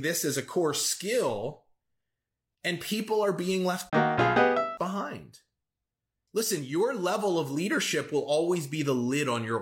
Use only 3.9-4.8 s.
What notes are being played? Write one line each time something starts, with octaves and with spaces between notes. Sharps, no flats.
D#3 A#3 F#4
B1 F4 G#4
B3 G4 G#4 D#5 F#5
E5